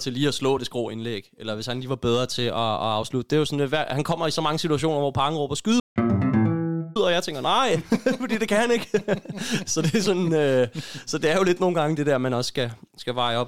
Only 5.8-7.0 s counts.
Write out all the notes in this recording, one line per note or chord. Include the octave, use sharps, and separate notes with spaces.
A#2
G2
C3
A2
E3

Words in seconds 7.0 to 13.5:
og jeg tænker, nej, fordi det kan han ikke. så det er sådan, øh, så det er jo lidt nogle gange det der, man også skal, skal veje op